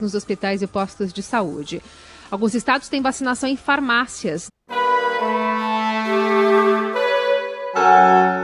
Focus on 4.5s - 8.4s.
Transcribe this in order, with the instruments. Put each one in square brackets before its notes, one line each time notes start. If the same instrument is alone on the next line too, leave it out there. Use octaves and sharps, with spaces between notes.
[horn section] G2 A#3 B4 [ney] B5
[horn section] A3
[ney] A5
G4
[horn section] B4 [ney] C#5
[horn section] F#2 F#3 A4 A#4 F#5 G#5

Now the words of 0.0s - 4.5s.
nos hospitais e postos de saúde. Alguns estados têm vacinação em farmácias,